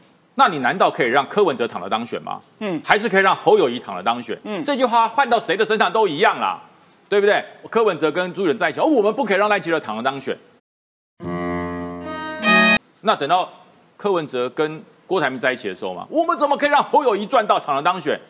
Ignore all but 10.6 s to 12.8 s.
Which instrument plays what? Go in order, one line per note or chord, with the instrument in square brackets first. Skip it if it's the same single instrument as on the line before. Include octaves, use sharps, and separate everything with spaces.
[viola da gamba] F2
D#4
[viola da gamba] F#3 A3 [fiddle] D#5 G#5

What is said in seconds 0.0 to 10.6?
那你难道可以让柯文哲躺着当选吗？嗯，还是可以让侯友谊躺着当选？嗯，这句话换到谁的身上都一样啦，对不对？柯文哲跟朱立伦在一起，哦，我们不可以让赖清德躺着当选。